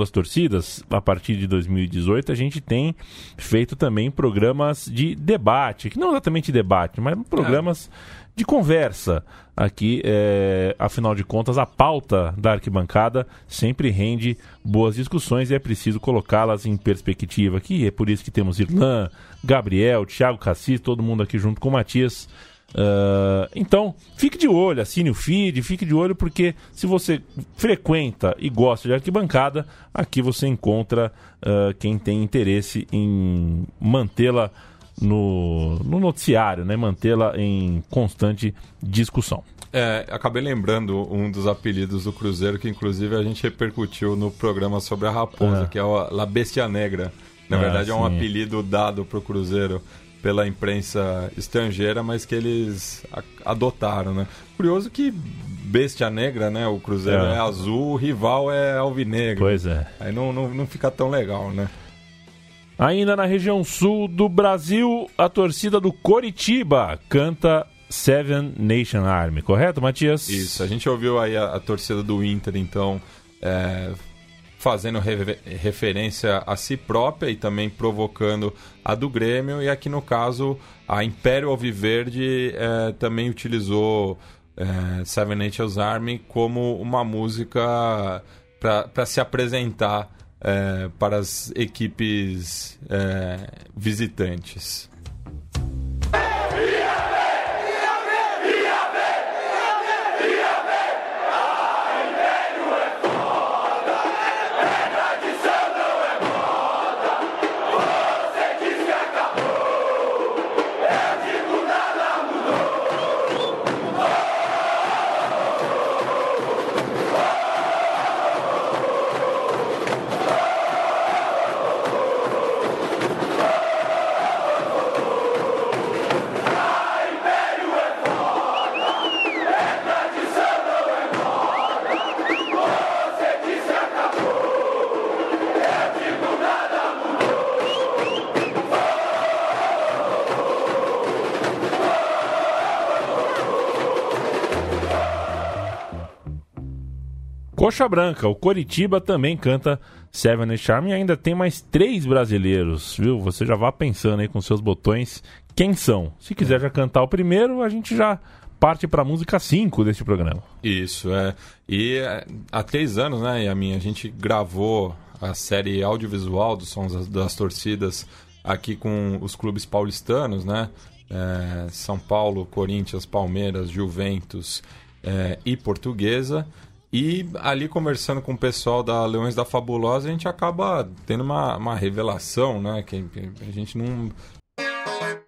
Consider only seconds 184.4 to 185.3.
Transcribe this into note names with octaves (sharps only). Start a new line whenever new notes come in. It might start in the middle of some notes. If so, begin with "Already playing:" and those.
A#3 C#4
G#3 B3
E3 G#3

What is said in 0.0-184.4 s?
das torcidas. A partir de 2018, a gente tem feito também programas de debate, que não exatamente debate, mas programas de conversa. Aqui, é, afinal de contas, a pauta da arquibancada sempre rende boas discussões e é preciso colocá-las em perspectiva aqui. É por isso que temos Irlan, Gabriel, Thiago Cassis, todo mundo aqui junto com o Matias. Ah, então, fique de olho, assine o feed, fique de olho, porque se você frequenta e gosta de arquibancada, aqui você encontra ah, quem tem interesse em mantê-la no, no noticiário, né? mantê-la em constante discussão. É, acabei lembrando um dos apelidos do Cruzeiro, que inclusive a gente repercutiu no programa sobre a Raposa, Ah. que é o La Bestia Negra. Na Ah, verdade, é um sim. apelido dado pro Cruzeiro pela imprensa estrangeira, mas que eles a- adotaram, né? Curioso que Bestia Negra, né? O Cruzeiro É. é, azul, o rival é alvinegro. Pois é. Aí não, não, não fica tão legal, né? Ainda na região sul do Brasil, a torcida do Coritiba canta Seven Nation Army, correto, Matias? Isso, a gente ouviu aí a, a torcida do Inter, então, é, fazendo re- referência a si própria e também provocando a do Grêmio. E aqui no caso, a Império Alviverde é, também utilizou é, Seven Nations Army como uma música para se apresentar é, para as equipes é, visitantes. Coxa Branca, o Coritiba também canta Seven Army e ainda tem mais três brasileiros, viu? Você já vá pensando aí com seus botões quem são. Se quiser já cantar o primeiro, a gente já parte para a música 5 deste programa. Isso, é. E é, há três anos, né, Yamin, a gente gravou a série audiovisual dos Sons das, das Torcidas aqui com os clubes paulistanos, né? É, São Paulo, Corinthians, Palmeiras, Juventus é, e Portuguesa. E ali conversando com o pessoal da Leões da Fabulosa, a gente acaba tendo uma, uma revelação, né? Que a gente não,